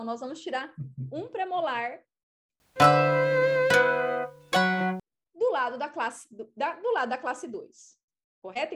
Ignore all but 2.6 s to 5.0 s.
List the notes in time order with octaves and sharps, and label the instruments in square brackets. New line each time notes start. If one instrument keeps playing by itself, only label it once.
[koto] D3 [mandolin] B4 E5 B5 [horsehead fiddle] C5
[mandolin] B3 E4 [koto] B4
[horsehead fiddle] F#3 [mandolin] C#5 F#5 B5